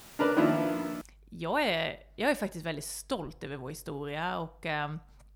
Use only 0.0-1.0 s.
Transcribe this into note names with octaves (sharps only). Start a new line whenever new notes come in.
D4 A#4 B4 D5
D#3 F3 A#3 D4 E4 F4